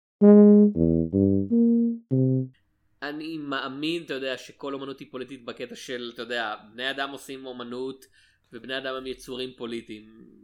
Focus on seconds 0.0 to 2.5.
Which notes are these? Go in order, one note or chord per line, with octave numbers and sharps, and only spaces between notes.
G#3
E2
G2
A#3
C3